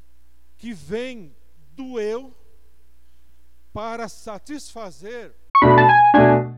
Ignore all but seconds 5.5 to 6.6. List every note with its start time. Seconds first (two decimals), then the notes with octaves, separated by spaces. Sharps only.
5.55 C#6
5.62 B2 A3 D4 B5
5.78 A5
5.89 G#5
6.14 B2 A3 D4 G#5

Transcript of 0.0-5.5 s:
que vem do eu para satisfazer